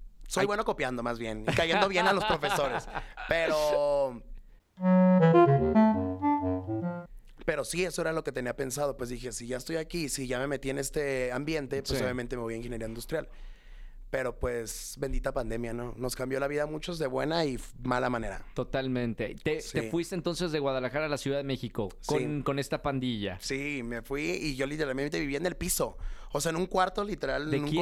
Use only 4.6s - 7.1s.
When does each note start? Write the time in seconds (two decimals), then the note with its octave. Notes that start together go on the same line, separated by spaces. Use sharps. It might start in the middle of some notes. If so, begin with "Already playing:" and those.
4.80 F#3
5.20 E3
5.34 F4
5.46 C#3
5.58 D#2
5.75 A3
5.94 F#2
6.22 D4
6.40 F#2
6.67 A2
6.82 F3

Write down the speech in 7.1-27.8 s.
pero sí, eso era lo que tenía pensado. Pues dije, si ya estoy aquí, si ya me metí en este ambiente, pues Sí. obviamente me voy a ingeniería industrial. Pero pues, bendita pandemia, ¿no? Nos cambió la vida a muchos de buena y mala manera. Totalmente. Te, Sí. te fuiste entonces de Guadalajara a la Ciudad de México con, Sí. con esta pandilla. Sí, me fui y yo literalmente vivía en el piso. O sea, en un cuarto, literal, ¿De en un quién?